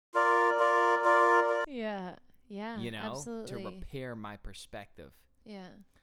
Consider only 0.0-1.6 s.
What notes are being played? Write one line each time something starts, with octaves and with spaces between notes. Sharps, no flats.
F4 A#4 D5
F4 A#4 D5
F4 A#4 D5
A#4 D5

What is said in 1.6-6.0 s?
yeah. Yeah. You know, absolutely. to repair my perspective. yeah.